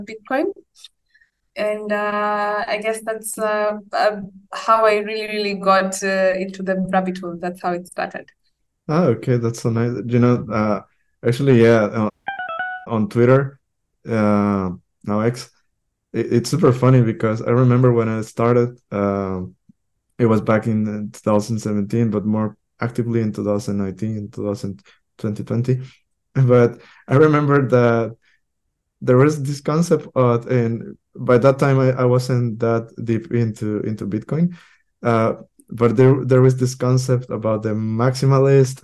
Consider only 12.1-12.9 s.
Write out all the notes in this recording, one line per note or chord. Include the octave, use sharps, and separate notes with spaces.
G5
F#5
E5
F#5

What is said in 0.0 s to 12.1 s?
Bitcoin. And uh, I guess that's uh, uh, how I really, really got uh, into the rabbit hole. That's how it started. Oh, okay, that's so nice. You know, uh, actually, yeah, on,